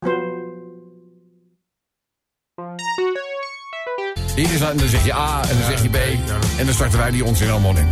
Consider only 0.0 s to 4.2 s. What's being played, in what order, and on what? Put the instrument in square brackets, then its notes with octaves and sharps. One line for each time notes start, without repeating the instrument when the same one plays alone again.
[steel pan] F3 F#3 B3 C5
[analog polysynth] F3
A#5
F#4
C#5
C#6
E5
B4
G4